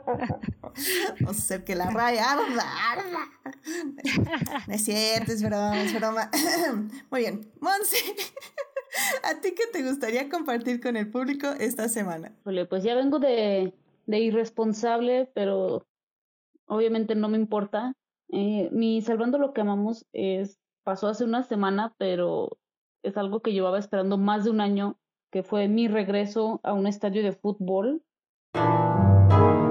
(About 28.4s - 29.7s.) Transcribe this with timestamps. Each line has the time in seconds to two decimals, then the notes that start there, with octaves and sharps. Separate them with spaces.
28.54 A#2 E3 D4
28.92 G2
29.30 D#3 A#3 E4 G#4